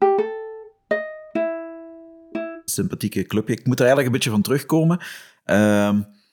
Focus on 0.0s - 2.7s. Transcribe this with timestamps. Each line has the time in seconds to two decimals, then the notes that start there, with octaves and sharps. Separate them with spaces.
0.02 G4
0.18 A4
0.91 D#5
1.35 E4
2.35 E4